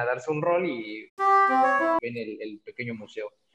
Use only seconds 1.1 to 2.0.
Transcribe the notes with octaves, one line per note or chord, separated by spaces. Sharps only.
G4
C4
C#5
E4